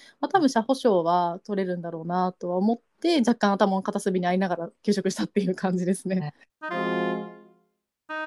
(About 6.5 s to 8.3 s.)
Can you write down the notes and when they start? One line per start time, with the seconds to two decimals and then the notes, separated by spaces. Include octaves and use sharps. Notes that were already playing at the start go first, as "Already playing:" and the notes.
6.63 D#4
6.70 F3 G#3 C4 F4 F#4
8.09 D#4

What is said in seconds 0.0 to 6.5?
まあ、多分社保障は取れるんだろうなとは思って若干頭の片隅にありながら休職したっていう感じですね。